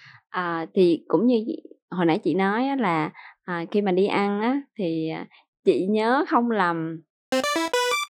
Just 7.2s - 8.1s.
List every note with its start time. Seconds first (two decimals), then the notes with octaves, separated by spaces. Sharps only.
7.32 C4
7.44 D5
7.56 E4
7.73 B4
7.91 D6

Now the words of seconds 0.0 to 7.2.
à, thì cũng như hồi nãy chị nói là à, khi mà đi ăn á thì à, chị nhớ không lầm